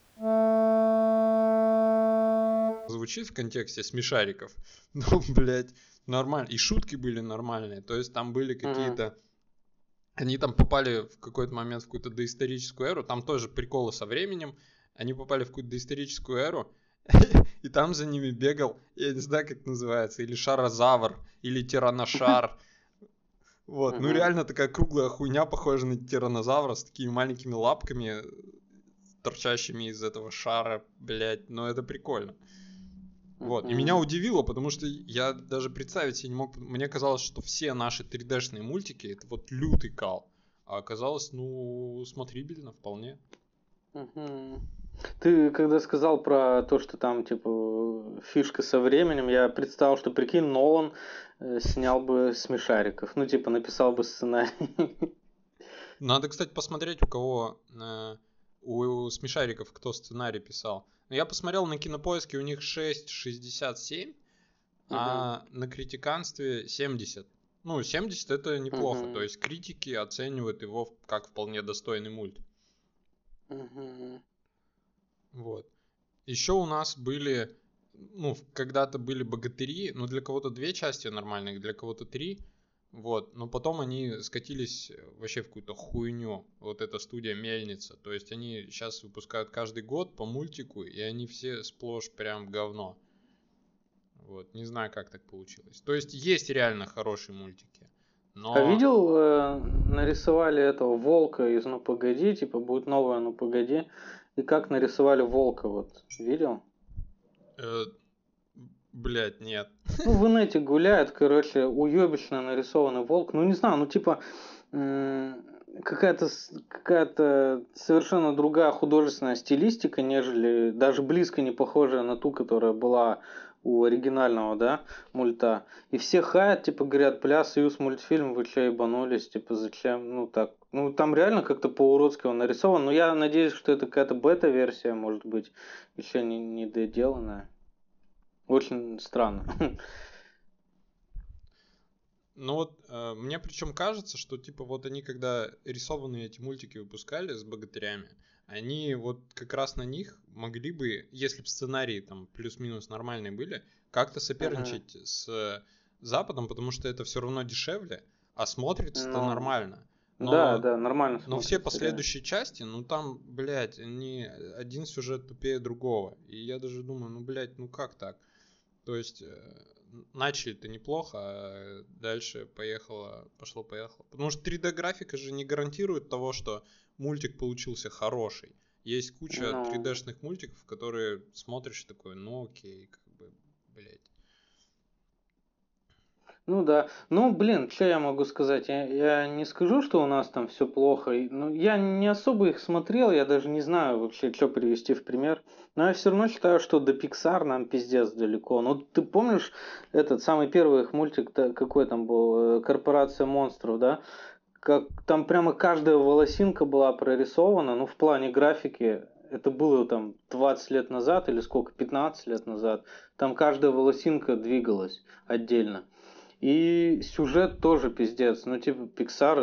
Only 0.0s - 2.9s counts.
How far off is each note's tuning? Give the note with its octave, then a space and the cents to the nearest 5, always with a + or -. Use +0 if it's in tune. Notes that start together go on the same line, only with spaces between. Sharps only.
A3 +15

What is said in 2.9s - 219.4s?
звучит в контексте смешариков. Но, блядь, нормально. И шутки были нормальные. То есть там были какие-то... Они там попали в какой-то момент в какую-то доисторическую эру. Там тоже приколы со временем. Они попали в какую-то доисторическую эру. И там за ними бегал, я не знаю, как называется, или шарозавр, или тираношар. Вот, ну Мгм. реально такая круглая хуйня, похожа на тиранозавра, с такими маленькими лапками, торчащими из этого шара, блядь, но это прикольно. Вот, и меня удивило, потому что я даже представить себе не мог, мне казалось, что все наши 3D-шные мультики это вот лютый кал. А оказалось, ну, смотрибельно вполне. Угу. Ты когда сказал про то, что там, типа, фишка со временем, я представил, что, прикинь, Нолан э, снял бы смешариков. Ну, типа, написал бы сценарий. Надо, кстати, посмотреть, у кого... Э, у, смешариков кто сценарий писал. Но я посмотрел на кинопоиске, у них 6,67, угу. а на критиканстве 70. Ну, 70 это неплохо. Угу. То есть критики оценивают его как вполне достойный мульт. Угу. Вот. Еще у нас были, ну, когда-то были богатыри, ну, для кого-то две части нормальных, для кого-то три. Вот, но потом они скатились вообще в какую-то хуйню. Вот эта студия Мельница. То есть они сейчас выпускают каждый год по мультику, и они все сплошь прям говно. Вот, не знаю, как так получилось. То есть есть реально хорошие мультики. Но... А видел, э, нарисовали этого волка из Ну погоди, типа будет новое Ну погоди. И как нарисовали волка, вот, видел? Э, блять, нет. Ну, в инете гуляет, короче, уебично нарисованный волк. Ну, не знаю, ну, типа, какая-то какая-то совершенно другая художественная стилистика, нежели даже близко не похожая на ту, которая была у оригинального, да, мульта. И все хаят, типа, говорят, бля, союз мультфильм, вы че ебанулись, типа, зачем, ну так. Ну, там реально как-то по-уродски он нарисован, но я надеюсь, что это какая-то бета-версия, может быть, еще не, не доделанная. Очень странно. Ну вот, э, мне причем кажется, что типа вот они когда рисованные эти мультики выпускали с богатырями, они вот как раз на них могли бы, если бы сценарии там плюс-минус нормальные были, как-то соперничать ага. с Западом, потому что это все равно дешевле, а смотрится это ну, нормально. Но, да, да, нормально. Но все последующие части, ну там, блядь, они один сюжет тупее другого. И я даже думаю, ну, блядь, ну как так? То есть э, начали-то неплохо, а дальше поехало, пошло-поехало. Потому что 3D-графика же не гарантирует того, что мультик получился хороший. Есть куча no. 3D-шных мультиков, которые смотришь такой, ну окей, как бы, блядь. Ну да. Ну, блин, что я могу сказать? Я, я не скажу, что у нас там все плохо. Ну, я не особо их смотрел, я даже не знаю вообще, что привести в пример. Но я все равно считаю, что до Pixar нам пиздец далеко. Ну, ты помнишь этот самый первый их мультик, какой там был? Э, Корпорация монстров, да? Как, там прямо каждая волосинка была прорисована, ну, в плане графики это было там 20 лет назад или сколько, 15 лет назад, там каждая волосинка двигалась отдельно. И сюжет тоже пиздец. Ну, типа, Pixar